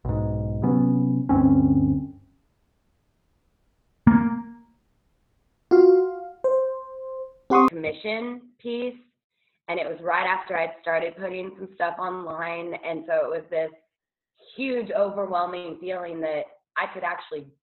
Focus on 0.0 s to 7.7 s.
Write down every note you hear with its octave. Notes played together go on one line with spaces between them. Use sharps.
B1 G#2
C3 F#3 B3 C#4
D2 G2 C4 C#4
A#3
F4 F#4 F5
C5
C4 G4 F#5 C6 C#6 D#6